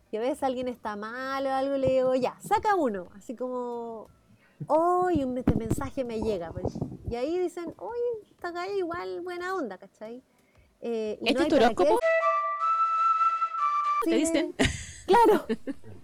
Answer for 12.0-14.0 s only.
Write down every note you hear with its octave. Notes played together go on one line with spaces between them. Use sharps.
E5
D6
E6
D6
D6